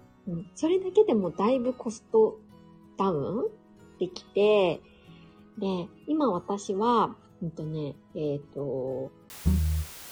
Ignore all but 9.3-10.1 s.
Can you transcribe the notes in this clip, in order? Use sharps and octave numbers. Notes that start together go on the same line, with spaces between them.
D#2 F#3